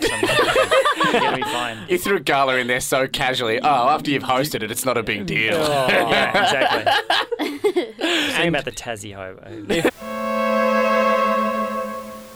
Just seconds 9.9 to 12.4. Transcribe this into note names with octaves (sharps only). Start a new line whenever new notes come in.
A3 C5 C#5 E5